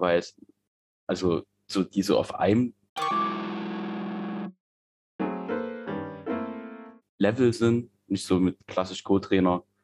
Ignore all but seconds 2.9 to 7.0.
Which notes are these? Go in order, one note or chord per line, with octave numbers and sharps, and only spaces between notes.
A#4 G5 C#6 D6
F#3 G#3 E4
F#3 A3 C4 G#4 A4
A#3 A4 B4 C5
G2 D#3 G3 C#4
A3 A#3 C4 E4 A4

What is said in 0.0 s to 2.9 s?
weiß, also so die so auf einem